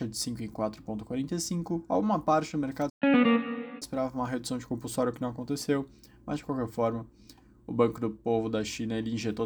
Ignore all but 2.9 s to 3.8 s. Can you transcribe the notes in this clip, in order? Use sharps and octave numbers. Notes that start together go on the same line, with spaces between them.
C#4
B3
A#3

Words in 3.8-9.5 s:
esperava uma redução de compulsório que não aconteceu, mas de qualquer forma, o Banco do Povo da China ele injetou